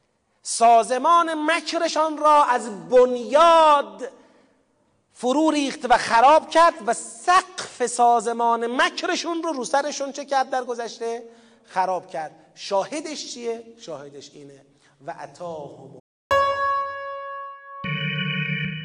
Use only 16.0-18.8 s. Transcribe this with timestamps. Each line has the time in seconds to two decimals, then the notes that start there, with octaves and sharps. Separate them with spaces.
16.31 C#5
17.84 D3 D#3 F#3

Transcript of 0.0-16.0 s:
سازمان مکرشان را از بنیاد فرو ریخت و خراب کرد و سقف سازمان مکرشون رو رو سرشون چه کرد در گذشته؟ خراب کرد. شاهدش چیه؟ شاهدش اینه. و اتاهم